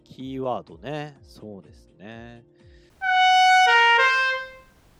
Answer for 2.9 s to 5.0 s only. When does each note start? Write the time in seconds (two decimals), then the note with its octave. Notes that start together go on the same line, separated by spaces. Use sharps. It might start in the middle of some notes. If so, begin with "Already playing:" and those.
3.04 F#5
3.67 A#4
3.98 C5